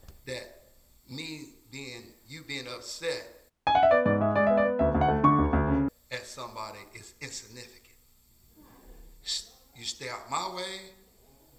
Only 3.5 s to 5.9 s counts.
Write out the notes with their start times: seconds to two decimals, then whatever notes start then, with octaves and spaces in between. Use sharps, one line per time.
3.67 G#5
3.75 F#5
3.83 E5
3.91 B3 D5
4.06 G#2 D5
4.21 G#3 E5
4.36 G#3 D5
4.47 B3 E5
4.57 D5
4.65 B3
4.79 D2 E5
4.95 D2
5.01 F#5
5.08 A3
5.24 D3 C#6
5.38 D2
5.53 D2
5.68 C#3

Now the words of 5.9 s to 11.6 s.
at somebody is insignificant. You stay out my way,